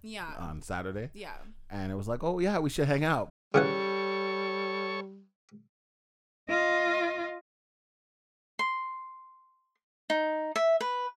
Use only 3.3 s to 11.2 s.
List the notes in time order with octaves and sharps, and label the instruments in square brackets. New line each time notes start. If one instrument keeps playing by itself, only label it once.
[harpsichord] C#3 E3 F#5 [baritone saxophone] G3 [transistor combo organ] A4 C#5 C#6
[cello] F4 D#5
[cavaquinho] C6
D#4
E5
B4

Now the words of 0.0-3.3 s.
yeah. on Saturday, yeah. and it was like, oh yeah, we should hang out.